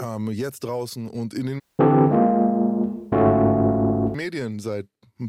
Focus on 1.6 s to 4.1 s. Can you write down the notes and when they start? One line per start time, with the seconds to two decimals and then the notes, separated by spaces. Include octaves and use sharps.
1.79 D3 E3 C4 G4 A4
2.11 G#3 A#3 F4
3.12 G1 G#2 A3 C#4 F4 F#4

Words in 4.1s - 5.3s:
Medien seit ein